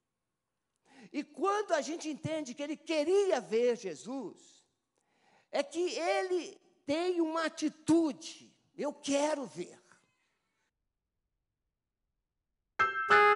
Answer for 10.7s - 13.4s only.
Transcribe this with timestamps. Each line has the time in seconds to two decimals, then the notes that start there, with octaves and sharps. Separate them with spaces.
12.79 E6 G6 C7
13.10 G#4 E6 F#6 A6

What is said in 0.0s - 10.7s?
E quando a gente entende que ele queria ver Jesus, é que ele tem uma atitude, eu quero ver.